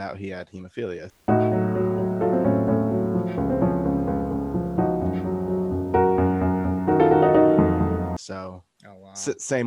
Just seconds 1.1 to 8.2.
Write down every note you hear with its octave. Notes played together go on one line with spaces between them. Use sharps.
A2 D#4 F#4
F#3
F#3
F#3
F#3 F4 A4
C4
A2 C#4
A2 C#4
F#3
F3
C#2
C4
F3 C#4
C#2
C#2
C#2
F3
F3 D#4 F#4
F#2
F#3
F#3
F#2
F#2 F#4 A#4
F#2
F#2
F#2
D#3 F#4 A#4
F4 A4
D#3 F#4 A#4
D#4 F#4
D#3 D#4 F#4
F2
F2